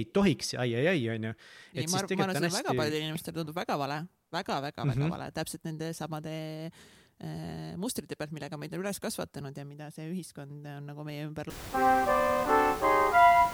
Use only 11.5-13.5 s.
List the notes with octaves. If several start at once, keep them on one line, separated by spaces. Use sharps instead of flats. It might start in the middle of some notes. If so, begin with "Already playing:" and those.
C4 G4
B3 C5 D5
C4 D4 F#4 A4
D#4 G4 G#4 C#5 C6
F5 B5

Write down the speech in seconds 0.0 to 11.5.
ei tohiks ja ai, ai, ai, on ju. ei, ma arvan, et see hästi... väga paljudele inimestele tundub väga vale väga, väga, väga mm -hmm. vale, täpselt nende samade mustrite pealt, millega meid on üles kasvatanud ja mida see ühiskond on nagu meie ümber